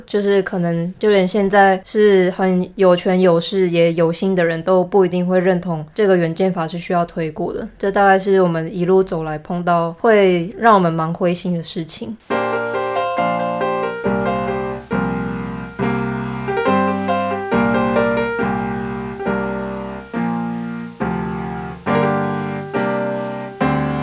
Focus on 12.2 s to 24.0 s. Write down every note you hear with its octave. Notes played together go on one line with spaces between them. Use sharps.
A#2 A#3 D4 G4 C5
A#4
G4 C5
C5 F5
A#2 F3 D4 C5 F5
C5 F5
G4 C5
A#4
C2 A#2 G3 D4 A#4
C5 F5
G4 C5
C2 A#2 F3 C4 A#4
C2 C3 A#3
G4
A#4
G2 G3 C4 G4 C5
G4
C5 F5
G4
C2 A#2 A#3 D4 A#4
G4 C5
A#4 D5
A#4
C2 A#2 A#3 G4
G4
C2 C3 A#3 D4 A#4
A#2 F3 A#3
D2 C3 F3
G2 D3 A#3 D4 G4
A#4
G4
C3 G3 A#3 D4 G4
D2 D3 G3 C4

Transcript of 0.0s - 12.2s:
就是可能就连现在是很有权有势也有心的人都不一定会认同这个原件法是需要推过的。这大概是我们一路走来碰到会让我们蛮灰心的事情。